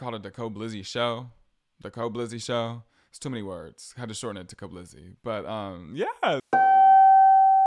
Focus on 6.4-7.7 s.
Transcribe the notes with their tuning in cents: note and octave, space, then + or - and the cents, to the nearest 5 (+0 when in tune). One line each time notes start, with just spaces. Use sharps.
G5 -25